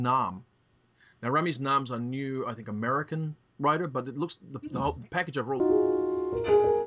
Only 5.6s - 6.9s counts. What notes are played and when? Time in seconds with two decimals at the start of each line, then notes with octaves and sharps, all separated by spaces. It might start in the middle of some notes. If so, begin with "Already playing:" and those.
Already playing: D#4 F4 F#4
5.70 G#4
6.33 A#4
6.48 G#4
6.64 A#4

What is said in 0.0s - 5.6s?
Naam. Now Ramez Naam's a new I think American writer, but it looks the, the whole package overall